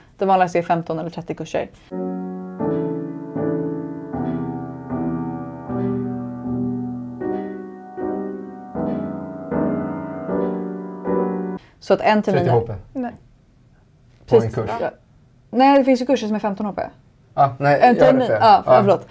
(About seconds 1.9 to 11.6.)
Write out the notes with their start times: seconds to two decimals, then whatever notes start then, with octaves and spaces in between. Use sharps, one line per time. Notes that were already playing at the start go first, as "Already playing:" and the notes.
Already playing: F#3 A#3 C#4
2.59 C#3 E3 A3 D4
3.35 C#3 E3 A3 D4
4.13 E2 C3 E3
4.90 E2 C3 E3
5.67 E2 B2 G3
6.44 E2 B2 G3
7.20 G3 C4 D#4 F#4
7.97 G3 C4 D#4 F#4
8.75 F#2 D#3 G#3 B3 D4
9.51 F#2 D#3 G#3 B3 D4
10.28 F#3 A#3 D4 G4 B4
11.05 F#3 A#3 D4 G4 B4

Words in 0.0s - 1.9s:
Det vanligaste är 15 eller 30 kurser.